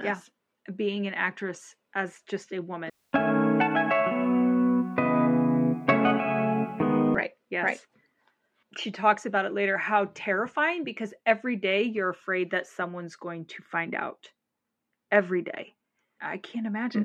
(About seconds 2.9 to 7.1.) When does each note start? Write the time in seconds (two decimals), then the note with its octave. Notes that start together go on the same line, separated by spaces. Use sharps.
3.14 D#3 A3 C#4 E5 G#5
3.60 F#5 A5
3.75 E5 G#5
3.91 C#5 E5
4.06 F#3 B3
4.98 C#3 E3 B3 B4 D#5
5.88 C#3 F#3 A3 C#4 C#5 E5
6.05 D#5 F#5
6.19 E5 G#5
6.80 D#3 G#3 B3